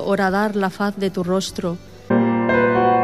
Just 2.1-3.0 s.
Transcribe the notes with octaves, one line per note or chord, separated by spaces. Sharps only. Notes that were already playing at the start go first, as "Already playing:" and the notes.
Already playing: A#2 G3 A#3 C5
C5
B4
F#4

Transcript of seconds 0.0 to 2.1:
horadar la faz de tu rostro